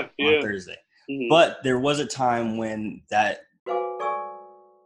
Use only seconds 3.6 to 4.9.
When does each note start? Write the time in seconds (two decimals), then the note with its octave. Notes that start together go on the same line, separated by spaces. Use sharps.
3.66 F#4 B4 C5 F5 G#5 D6
3.99 A4 D5 G#5 C#6 D#6 E6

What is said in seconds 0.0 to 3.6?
on Yeah. Thursday. Mhm. But there was a time when that